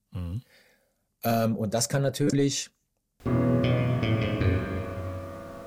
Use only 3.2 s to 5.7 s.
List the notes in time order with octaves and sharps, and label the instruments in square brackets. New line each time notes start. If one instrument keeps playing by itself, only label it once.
[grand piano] G#1 F#2 E3 G#3 C#4 [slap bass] B2
[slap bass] B2
A2
G#2
F#2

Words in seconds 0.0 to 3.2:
Mhm. Ähm, und das kann natürlich